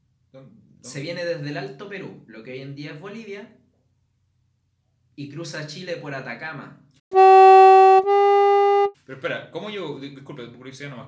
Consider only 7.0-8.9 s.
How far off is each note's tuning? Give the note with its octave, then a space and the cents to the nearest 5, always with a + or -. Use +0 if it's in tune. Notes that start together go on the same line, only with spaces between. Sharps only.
G4 -45
G4 +45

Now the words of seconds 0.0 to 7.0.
¿Dónde- dónde? se viene desde el Alto Perú, lo que hoy en día es Bolivia, y cruza Chile por Atacama.